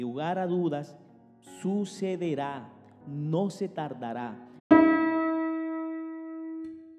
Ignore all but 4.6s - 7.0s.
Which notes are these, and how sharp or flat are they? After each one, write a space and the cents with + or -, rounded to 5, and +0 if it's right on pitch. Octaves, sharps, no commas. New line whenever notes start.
E4 -35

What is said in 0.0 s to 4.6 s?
lugar a dudas sucederá, no se tardará.